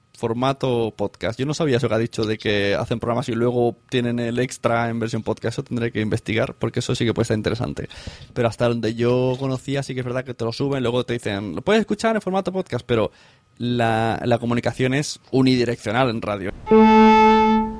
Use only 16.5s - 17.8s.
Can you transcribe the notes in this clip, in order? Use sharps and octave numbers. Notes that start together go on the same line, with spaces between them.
A3 A4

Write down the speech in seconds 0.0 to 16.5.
formato podcast. Yo no sabía eso que ha dicho de que hacen programas y luego tienen el extra en versión podcast. Eso tendré que investigar porque eso sí que puede estar interesante. Pero hasta donde yo conocía, sí que es verdad que te lo suben, luego te dicen, lo puedes escuchar en formato podcast, pero la, la comunicación es unidireccional en radio.